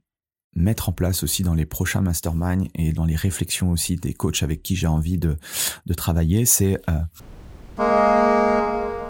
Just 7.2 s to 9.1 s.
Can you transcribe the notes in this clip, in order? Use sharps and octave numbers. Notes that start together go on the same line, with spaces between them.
G#3 A#3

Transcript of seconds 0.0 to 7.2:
mettre en place aussi dans les prochains masterminds et dans les réflexions aussi des coachs avec qui j'ai envie de, de travailler, c'est